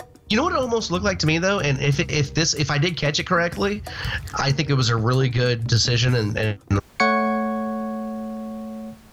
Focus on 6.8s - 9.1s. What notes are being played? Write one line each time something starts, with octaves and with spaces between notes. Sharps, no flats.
A3 C#5 F#5 C#6 G#6 C#7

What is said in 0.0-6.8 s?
You know what it almost looked like to me though, and if if this if I did catch it correctly, I think it was a really good decision, and, and